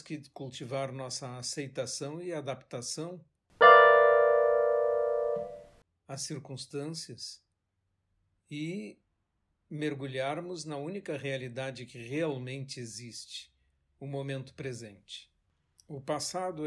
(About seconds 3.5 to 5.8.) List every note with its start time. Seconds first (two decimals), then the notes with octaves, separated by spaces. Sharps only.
3.61 A#4 B4 D5 E5 F5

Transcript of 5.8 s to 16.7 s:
às circunstâncias e mergulharmos na única realidade que realmente existe, o momento presente. O passado